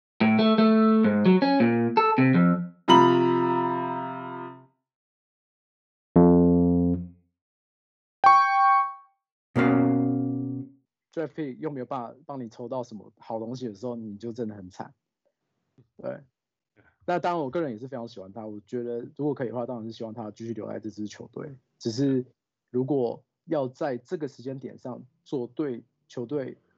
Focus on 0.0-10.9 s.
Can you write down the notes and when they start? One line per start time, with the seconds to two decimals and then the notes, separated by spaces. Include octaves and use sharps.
0.21 A2
0.39 A3
0.58 A3
1.04 G#2
1.26 F#3
1.42 C#4
1.60 A#2
1.97 A4
2.18 C3
2.34 F2
2.88 C3 F3 A#5 B5 F#7
6.16 F2
8.24 G5 C#6
9.56 B2 A#3 C#4 F5